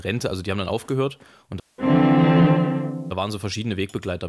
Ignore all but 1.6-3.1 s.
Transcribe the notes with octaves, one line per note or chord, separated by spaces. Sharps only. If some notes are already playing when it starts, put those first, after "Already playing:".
D3 E3 F3 C4